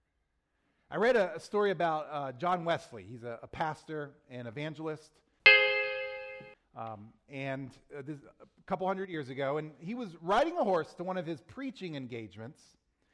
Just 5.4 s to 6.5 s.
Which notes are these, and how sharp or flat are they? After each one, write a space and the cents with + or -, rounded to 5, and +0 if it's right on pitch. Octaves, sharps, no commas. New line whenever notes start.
G#4 +10 C5 +0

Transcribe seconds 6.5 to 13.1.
Um, and uh, this, a couple hundred years ago, and he was riding a horse to one of his preaching engagements,